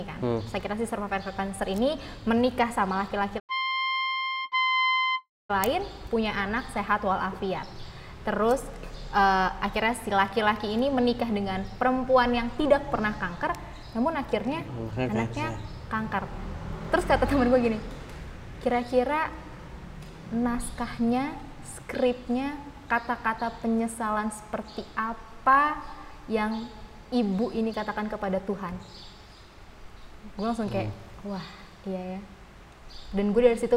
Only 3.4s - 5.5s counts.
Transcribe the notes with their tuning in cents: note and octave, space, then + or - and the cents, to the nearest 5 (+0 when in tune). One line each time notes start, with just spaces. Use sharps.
C6 +10
C6 -20